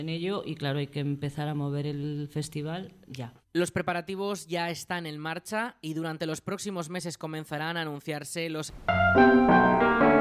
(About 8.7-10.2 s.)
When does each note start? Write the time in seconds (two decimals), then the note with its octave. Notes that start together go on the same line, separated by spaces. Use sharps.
8.88 F#2 E5 F5 F6
9.15 B3 C4 G4 E5 G5
9.49 B1 G5
9.80 A#3
10.00 D3 A3 C#4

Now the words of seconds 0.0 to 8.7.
en ello y claro, hay que empezar a mover el festival ya. Los preparativos ya están en marcha y durante los próximos meses comenzarán a anunciarse los